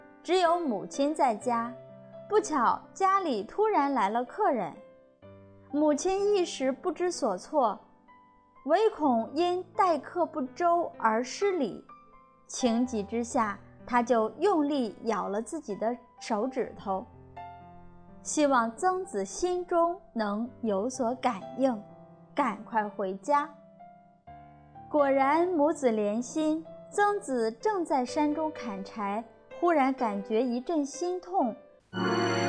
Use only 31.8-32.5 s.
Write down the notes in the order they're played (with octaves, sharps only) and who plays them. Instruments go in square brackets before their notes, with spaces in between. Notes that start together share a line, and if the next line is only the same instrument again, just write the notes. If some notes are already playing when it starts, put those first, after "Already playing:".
[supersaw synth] A2 F#3 A#3 C#4 F4 F#6